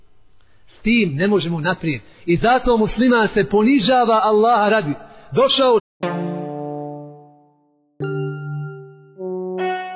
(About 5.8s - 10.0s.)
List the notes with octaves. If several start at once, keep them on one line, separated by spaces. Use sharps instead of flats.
D3 F3
D3 G4 F6
F#3
F#4 F#5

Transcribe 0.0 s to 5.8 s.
S tim ne možemo naprijed. I zato musliman se ponižava Allaha radi. Došao